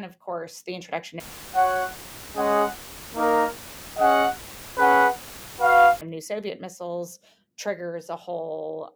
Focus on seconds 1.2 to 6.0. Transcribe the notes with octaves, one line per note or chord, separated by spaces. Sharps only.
F#4 C#5 F#5
G#3 C#4 G#4 D#5 F#5
A#3 D#4 A#4
C#4 G#4 D#5 F#5
C#4 G#4 B4 F#5
F#4 B4 F5